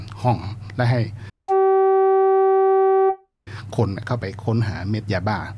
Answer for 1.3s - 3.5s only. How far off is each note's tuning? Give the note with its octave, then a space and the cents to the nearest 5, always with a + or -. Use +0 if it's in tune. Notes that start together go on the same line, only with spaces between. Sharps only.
G4 -35